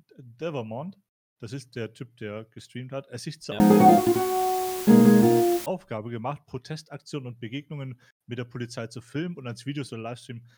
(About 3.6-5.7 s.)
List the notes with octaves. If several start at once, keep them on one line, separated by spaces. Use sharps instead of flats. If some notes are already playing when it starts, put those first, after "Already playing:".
Already playing: F3 G#3 B3 D#4
G#4 G#5
F#4 F#5
F4 F5
F#4
F4
F#4
B2 G#3 A#3 D#4 G#4
G#3 G#4
F4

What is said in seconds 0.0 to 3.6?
Devermont, das ist der Typ, der gestreamt hat, es sich zur Ja.